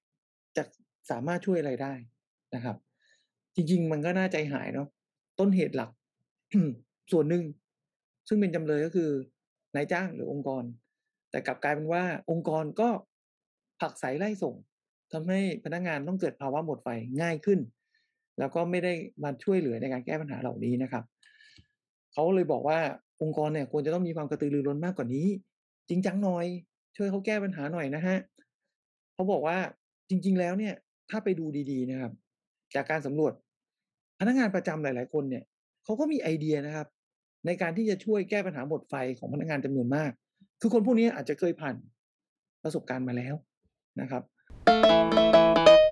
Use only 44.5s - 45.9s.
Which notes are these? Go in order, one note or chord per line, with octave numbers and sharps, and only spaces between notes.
A3 F5
E5
E3
A3
E5
E3 E5
E3
D#5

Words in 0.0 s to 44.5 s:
จะสามารถช่วยอะไรได้นะครับจริง ๆ มันก็น่าใจหายเนาะต้นเหตุหลักส่วนหนึ่งซึ่งเป็นจำเลยก็คือนายจ้างหรือองค์กรแต่กลับกลายเป็นว่าองค์กรก็ผักไสไล่ส่งทำให้พนักงานต้องเกิดภาวะหมดไฟง่ายขึ้นแล้วก็ไม่ได้มาช่วยเหลือในการแก้ปัญหาเหล่านี้นะครับเขาเลยบอกว่าองค์กรเนี่ยควรจะต้องมีความกระตือรือร้นมากกว่านี้จริงจังหน่อยช่วยเขาแก้ปัญหาหน่อยนะฮะเขาบอกว่าจริง ๆ แล้วเนี่ยถ้าไปดูดีๆนะครับจากการสำรวจพนักงานประจำหลาย ๆ คนเนี่ยเขาก็มีไอเดียนะครับในการที่จะช่วยแก้ปัญหาหมดไฟของพนักงานจำนวนมากคือคนพวกนี้อาจจะเคยผ่านประสบการณ์มาแล้วนะครับ